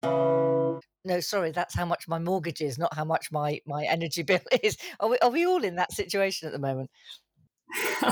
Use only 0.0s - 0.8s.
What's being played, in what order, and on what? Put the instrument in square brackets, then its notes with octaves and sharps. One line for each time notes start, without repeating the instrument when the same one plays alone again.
[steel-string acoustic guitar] C#3 E3